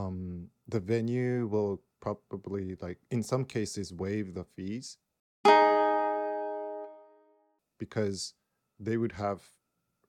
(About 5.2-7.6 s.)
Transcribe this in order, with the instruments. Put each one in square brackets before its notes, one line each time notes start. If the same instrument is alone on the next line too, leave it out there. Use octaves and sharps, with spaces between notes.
[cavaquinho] D#4 G#4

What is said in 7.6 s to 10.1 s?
because they would have